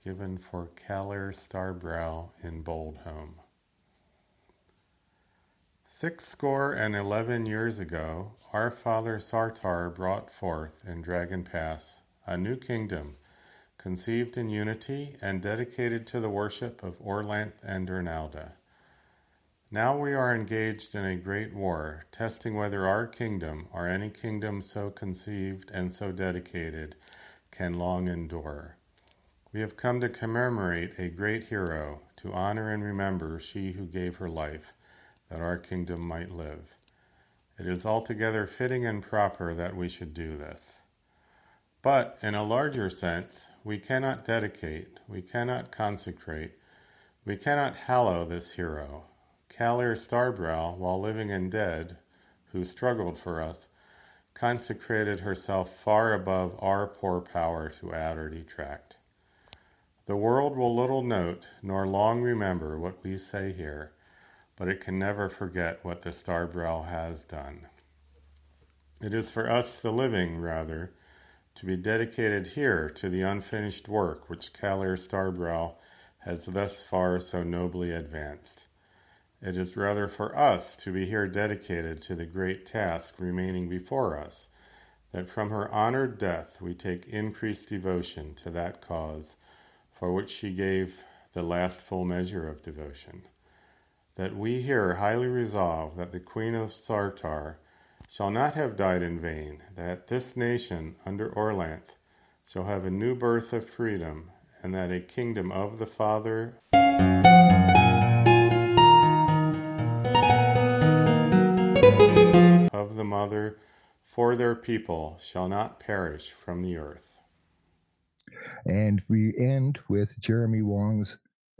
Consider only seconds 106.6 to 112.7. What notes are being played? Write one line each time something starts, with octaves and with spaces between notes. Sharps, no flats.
C#4 F5
F#2
F3 F#5
F#2
F#5
A#2 G#5
A#2
F4 G#5
F4
D#3 A#5
D#3
D#3
D#3
A#2
B3
A#5
G#5
A#2 F#5
B3
D#3
A#3
F#3
A#3
C#5
G#2 B4
G#4
F3
G#4
F3 F4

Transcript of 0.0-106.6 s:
given for Kallyr Starbrow in Boldhome. Six score and eleven years ago, our father Sartar brought forth in Dragon Pass a new kingdom, conceived in unity and dedicated to the worship of Orlanth and Ernalda. Now we are engaged in a great war, testing whether our kingdom, or any kingdom so conceived and so dedicated, can long endure. We have come to commemorate a great hero, to honor and remember she who gave her life, that our kingdom might live. It is altogether fitting and proper that we should do this. But, in a larger sense, we cannot dedicate, we cannot consecrate, we cannot hallow this hero, Kallyr Starbrow, while living and dead, who struggled for us, consecrated herself far above our poor power to add or detract. The world will little note nor long remember what we say here, but it can never forget what the Starbrow has done. It is for us, the living, rather, to be dedicated here to the unfinished work which Kallyr Starbrow has thus far so nobly advanced. It is rather for us to be here dedicated to the great task remaining before us, that from her honored death we take increased devotion to that cause for which she gave the last full measure of devotion. That we here highly resolve that the Queen of Sartar shall not have died in vain, that this nation under Orlanth shall have a new birth of freedom, and that a kingdom of the Father,